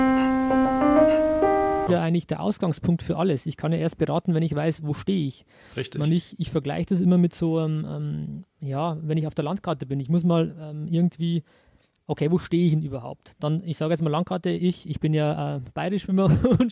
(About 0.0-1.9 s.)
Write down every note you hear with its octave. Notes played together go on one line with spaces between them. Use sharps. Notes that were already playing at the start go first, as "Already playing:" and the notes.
Already playing: C4
C4
C4
D4
D#4
G4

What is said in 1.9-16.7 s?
ist ja eigentlich der Ausgangspunkt für alles. Ich kann ja erst beraten, wenn ich weiß, wo stehe ich. Richtig. Man, ich, ich vergleiche das immer mit so, ähm, ähm, ja, wenn ich auf der Landkarte bin. Ich muss mal ähm, irgendwie okay, wo stehe ich denn überhaupt? Dann, ich sage jetzt mal Landkarte, ich, ich bin ja äh, bayerisch, wie man und